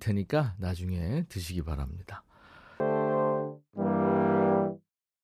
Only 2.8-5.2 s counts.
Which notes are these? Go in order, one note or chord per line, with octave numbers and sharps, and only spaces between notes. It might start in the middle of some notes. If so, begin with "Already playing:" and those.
Already playing: D3 A3 D4 G4 C5
G2 E3 G3 A#3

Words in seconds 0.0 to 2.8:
테니까 나중에 드시기 바랍니다.